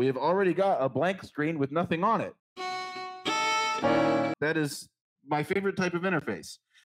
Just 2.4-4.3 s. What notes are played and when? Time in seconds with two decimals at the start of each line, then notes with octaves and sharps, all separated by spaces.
2.57 F#4
3.25 A4 D#5
3.82 A#2 D#3 C#4 E4 D5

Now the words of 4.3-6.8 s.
That is my favorite type of interface.